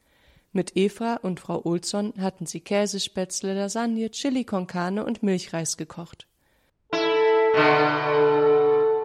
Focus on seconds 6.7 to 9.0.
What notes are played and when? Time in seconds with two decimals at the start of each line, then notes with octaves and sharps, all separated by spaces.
6.93 E4 A4
7.54 B2 D3
7.99 A4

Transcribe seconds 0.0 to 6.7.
Mit Eva und Frau Olsson hatten sie Käsespätzle, Lasagne, Chili con Carne und Milchreis gekocht.